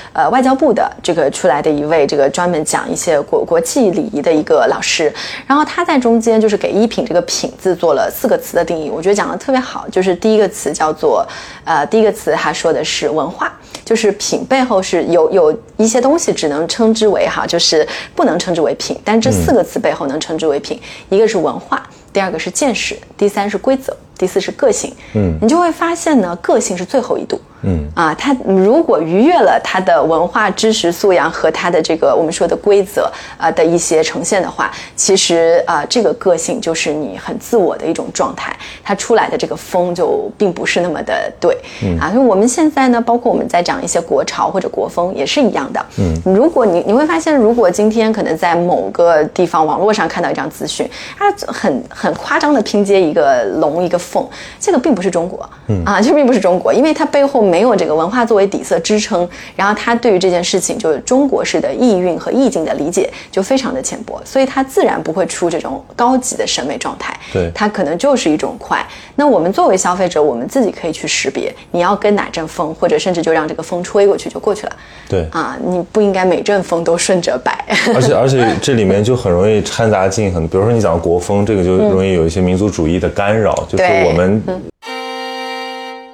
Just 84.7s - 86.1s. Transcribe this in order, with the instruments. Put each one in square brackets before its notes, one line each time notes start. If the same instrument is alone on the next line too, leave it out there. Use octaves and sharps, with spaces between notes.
[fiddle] C4 A#4